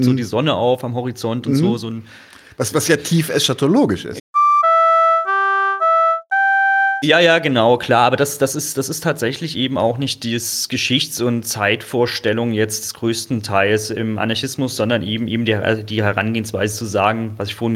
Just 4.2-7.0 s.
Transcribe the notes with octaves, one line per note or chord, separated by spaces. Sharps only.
D6
E5
G4
E5
G5